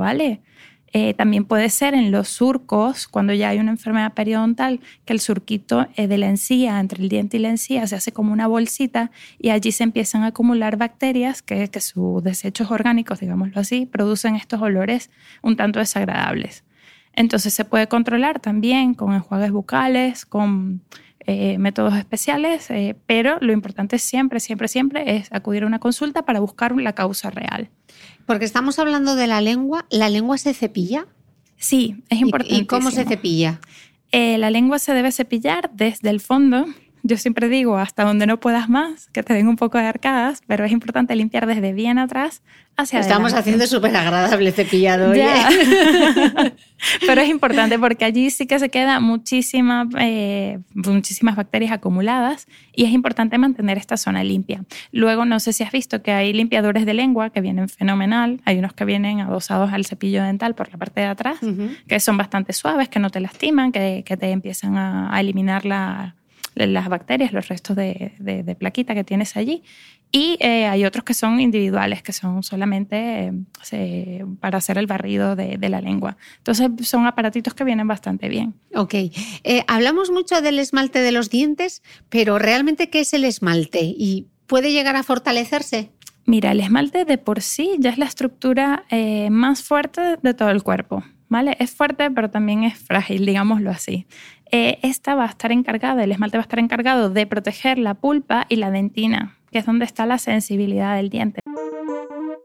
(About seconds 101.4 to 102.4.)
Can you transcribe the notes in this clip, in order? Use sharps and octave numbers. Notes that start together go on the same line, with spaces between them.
D4
D#4 A#4
D#4
D4 B4
D4
D#4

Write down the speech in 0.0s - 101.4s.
¿vale? Eh, también puede ser en los surcos, cuando ya hay una enfermedad periodontal, que el surquito eh, de la encía, entre el diente y la encía, se hace como una bolsita y allí se empiezan a acumular bacterias que, que sus desechos orgánicos, digámoslo así, producen estos olores un tanto desagradables. Entonces se puede controlar también con enjuagues bucales, con eh, métodos especiales, pero lo importante siempre, siempre, siempre es acudir a una consulta para buscar la causa real. Porque estamos hablando de la lengua. ¿La lengua se cepilla? Sí, es importante. ¿Y, cómo se cepilla? Eh, la lengua se debe cepillar desde el fondo. Yo siempre digo hasta donde no puedas más, que te den un poco de arcadas, pero es importante limpiar desde bien atrás Estamos haciendo súper agradable cepillado. Pero es importante porque allí sí que se quedan muchísima, eh, muchísimas bacterias acumuladas y es importante mantener esta zona limpia. Luego, no sé si has visto que hay limpiadores de lengua que vienen fenomenal. Hay unos que vienen adosados al cepillo dental por la parte de atrás, que son bastante suaves, que no te lastiman, que, te empiezan a, eliminar las bacterias, los restos de, de, plaquita que tienes allí. Y eh, hay otros que son individuales, que son solamente eh, para hacer el barrido de, la lengua. Entonces son aparatitos que vienen bastante bien. Ok. Eh, hablamos mucho del esmalte de los dientes, pero ¿realmente qué es el esmalte? ¿Y puede llegar a fortalecerse? Mira, el esmalte de por sí ya es la estructura más fuerte de todo el cuerpo. ¿Vale? Es fuerte, pero también es frágil, digámoslo así. esta va a estar encargada, el esmalte va a estar encargado de proteger la pulpa y la dentina que es donde está la sensibilidad del diente.